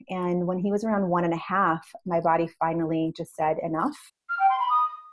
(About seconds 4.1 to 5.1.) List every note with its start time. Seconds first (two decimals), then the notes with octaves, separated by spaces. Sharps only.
4.29 F6
4.39 G5
4.49 C6
4.59 B5
4.69 D#6